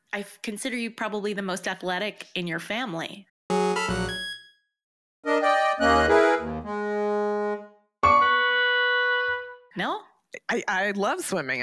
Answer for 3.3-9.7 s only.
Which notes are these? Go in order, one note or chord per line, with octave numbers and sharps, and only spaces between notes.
F#3 G#4
A4 B5 F6
A#1 F#3 F#6
G#6
D4 A#4 D#5
D5 D#5 G5
D#2 A#3 C#4 D#5 F#6
E4 G#4 A#4 B4
D#2
G#3
D4 C#6
B4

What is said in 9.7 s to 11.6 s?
No. I, I love swimming.